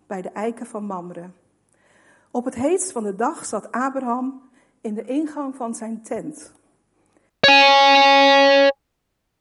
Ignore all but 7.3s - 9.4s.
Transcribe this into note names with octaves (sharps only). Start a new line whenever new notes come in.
C#5 G#5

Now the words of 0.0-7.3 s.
bij de eiken van Mamre. Op het heetst van de dag zat Abraham in de ingang van zijn tent.